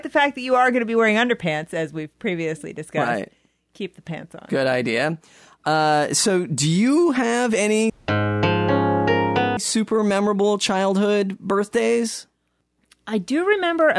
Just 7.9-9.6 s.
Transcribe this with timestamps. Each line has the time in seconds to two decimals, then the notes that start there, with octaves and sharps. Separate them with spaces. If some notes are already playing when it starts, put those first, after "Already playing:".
8.08 G#2
8.43 F3
8.68 C#4
9.07 A#4
9.36 B3